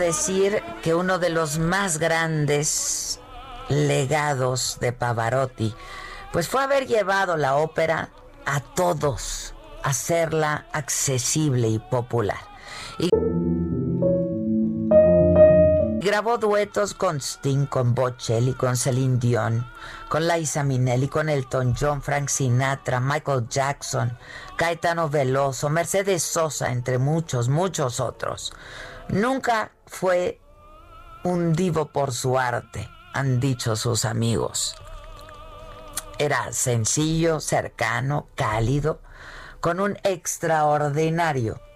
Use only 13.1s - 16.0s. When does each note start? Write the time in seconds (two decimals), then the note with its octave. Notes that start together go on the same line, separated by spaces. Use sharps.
13.12 E2 A4
13.27 F3
13.42 E2
13.58 E2
13.72 C3
13.87 F3
14.02 E3 C#5
14.17 E3
14.31 A2
14.46 A2
14.62 E3
14.76 A2
14.91 F2 D#5
15.06 F2
15.20 D3
15.36 F2 D#5
15.50 D3
15.65 D3
15.80 A2 D5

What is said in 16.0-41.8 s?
grabó duetos con Sting, con Bocelli, con Celine Dion, con Liza Minnelli, con Elton John, Frank Sinatra, Michael Jackson, Caetano Veloso, Mercedes Sosa, entre muchos, muchos otros. Nunca fue un divo por su arte, han dicho sus amigos. Era sencillo, cercano, cálido, con un extraordinario